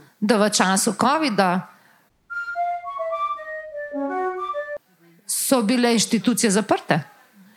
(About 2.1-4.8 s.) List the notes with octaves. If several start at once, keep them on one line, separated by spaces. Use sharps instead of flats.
F6
F5
C#6
E5
D6
D#5
D5
C#4
F#4
D6
D5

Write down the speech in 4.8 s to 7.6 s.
so bile inštitucije zaprte